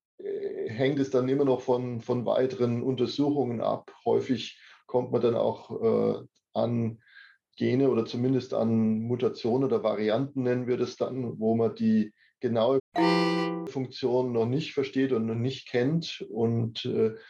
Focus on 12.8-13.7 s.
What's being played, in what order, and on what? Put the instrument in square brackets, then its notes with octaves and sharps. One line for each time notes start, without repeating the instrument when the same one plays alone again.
[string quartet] F3 G4 B4 [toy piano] E4 F5